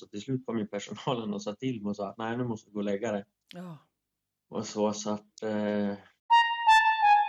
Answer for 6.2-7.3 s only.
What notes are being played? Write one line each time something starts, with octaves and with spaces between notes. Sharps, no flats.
A#5
A5
G#5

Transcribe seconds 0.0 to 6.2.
Så till slut kom ju personalen och sa till mig och sa att nej, nu måste du gå och lägga dig. Ja. Och så, så att, eh,